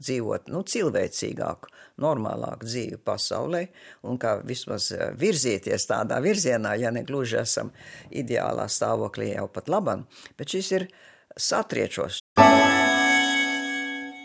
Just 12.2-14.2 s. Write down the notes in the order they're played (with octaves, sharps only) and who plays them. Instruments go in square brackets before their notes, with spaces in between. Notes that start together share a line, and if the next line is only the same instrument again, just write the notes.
[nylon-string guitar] B3 C#4 [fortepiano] E5 A5 D6 [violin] F#5 G#6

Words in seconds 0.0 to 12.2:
dzīvot nu, cilvēcīgāku, normālāku dzīvi pasaulē, un kā vismaz virzieties tādā virzienā, ja ne gluži esam ideālā stāvoklī jau pat labam, bet šis ir satriečos